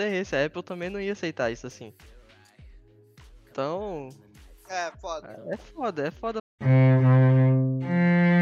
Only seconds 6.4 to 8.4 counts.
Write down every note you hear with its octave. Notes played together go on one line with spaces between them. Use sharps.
C3
C3
F3